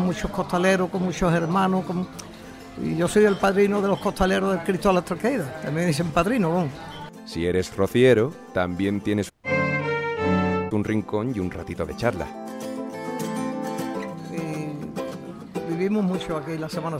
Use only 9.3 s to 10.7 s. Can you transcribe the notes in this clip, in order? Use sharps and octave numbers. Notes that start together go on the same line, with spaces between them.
F#2 D3 A3 C5
A#4
F#2 D3 F#3 C4 A4